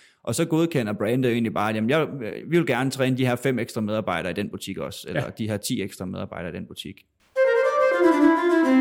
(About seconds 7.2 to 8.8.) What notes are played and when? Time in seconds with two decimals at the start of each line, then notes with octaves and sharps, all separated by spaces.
7.36 C5
7.46 A#4
7.55 C5
7.64 D5
7.79 C5
7.93 F4
8.03 E4
8.12 D4
8.22 E4
8.36 F4
8.50 E4
8.64 C4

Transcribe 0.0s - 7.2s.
og så godkender brandet egentlig bare, at jeg, vi vil gerne træne de her fem ekstra medarbejdere i den butik også, eller ja. de her ti ekstra medarbejdere i den butik.